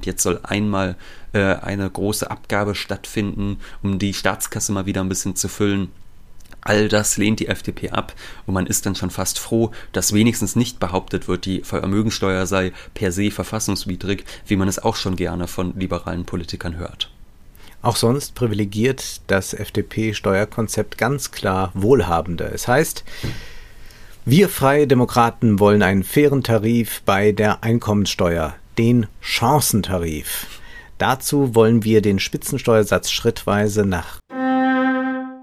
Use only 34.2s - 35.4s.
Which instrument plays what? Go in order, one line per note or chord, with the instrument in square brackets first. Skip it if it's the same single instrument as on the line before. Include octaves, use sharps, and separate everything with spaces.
[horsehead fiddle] C4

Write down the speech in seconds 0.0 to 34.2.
und jetzt soll einmal äh, eine große Abgabe stattfinden, um die Staatskasse mal wieder ein bisschen zu füllen. All das lehnt die FDP ab und man ist dann schon fast froh, dass wenigstens nicht behauptet wird, die Vermögensteuer sei per se verfassungswidrig, wie man es auch schon gerne von liberalen Politikern hört. Auch sonst privilegiert das FDP-Steuerkonzept ganz klar Wohlhabende. Es heißt, Wir Freie Demokraten wollen einen fairen Tarif bei der Einkommenssteuer, den Chancentarif. Dazu wollen wir den Spitzensteuersatz schrittweise nach